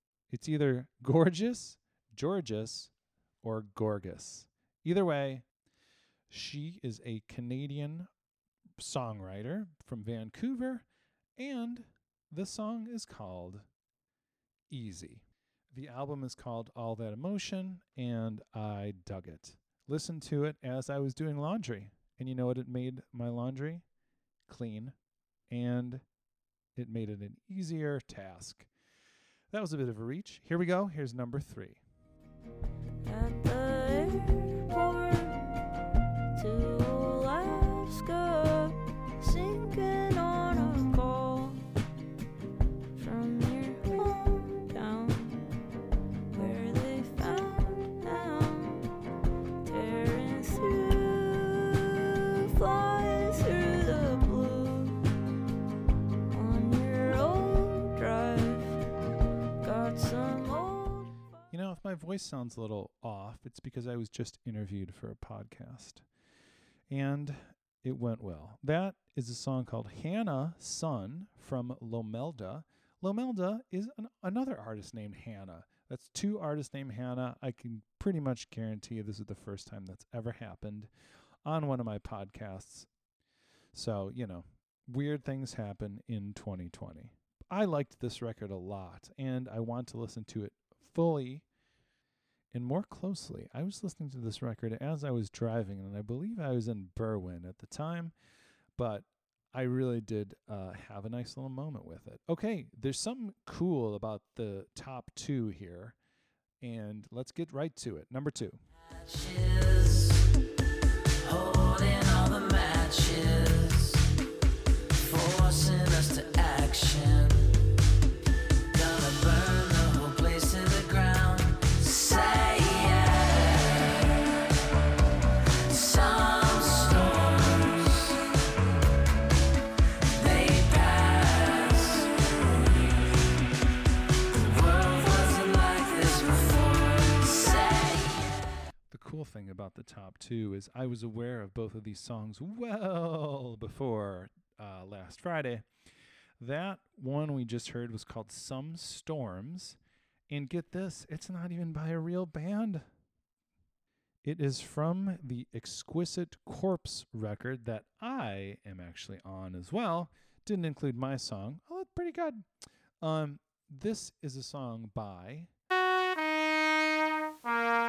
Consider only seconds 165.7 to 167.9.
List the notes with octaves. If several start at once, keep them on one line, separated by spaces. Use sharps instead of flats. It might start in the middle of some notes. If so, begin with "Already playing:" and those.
Already playing: F#4
D#4
A#3